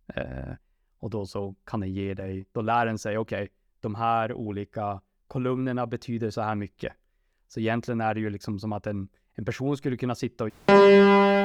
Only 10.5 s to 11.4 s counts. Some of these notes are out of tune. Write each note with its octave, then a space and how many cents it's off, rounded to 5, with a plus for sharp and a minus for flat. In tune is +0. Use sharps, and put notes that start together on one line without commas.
G3 +25